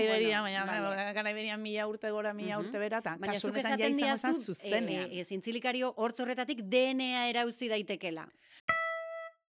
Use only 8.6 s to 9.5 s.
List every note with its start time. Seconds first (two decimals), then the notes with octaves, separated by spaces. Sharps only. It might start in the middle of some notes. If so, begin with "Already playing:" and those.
8.69 E5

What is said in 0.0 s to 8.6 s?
berian, bueno, baina, garai berian mila urte gora, mila uh -huh. urte bera, eta kasu honetan ja izan zen zuztenean. E, e, zintzilikario hortzorretatik DNA erauzi daitekela.